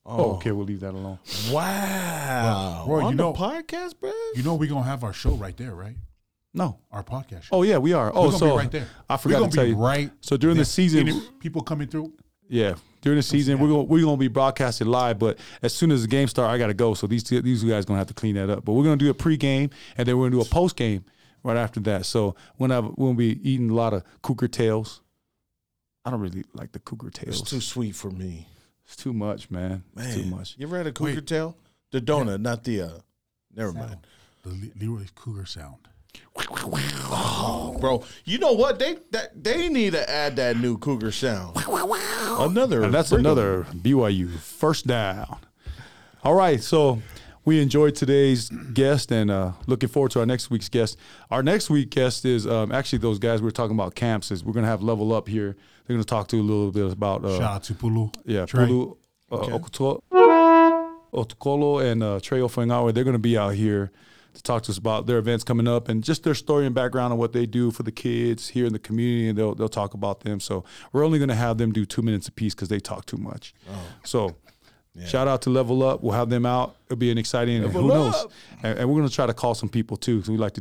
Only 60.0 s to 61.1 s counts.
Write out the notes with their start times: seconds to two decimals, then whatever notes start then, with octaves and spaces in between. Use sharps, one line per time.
60.14 F#4
60.20 A#4
60.26 E4